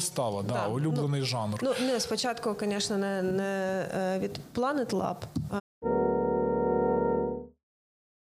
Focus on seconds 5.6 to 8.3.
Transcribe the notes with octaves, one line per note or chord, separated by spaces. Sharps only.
D2 F#3 G#3 B3 A#4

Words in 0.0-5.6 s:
стало, да, Да, улюблений жанр. Ну, не спочатку, звісно, не, не е, від Planet Lab,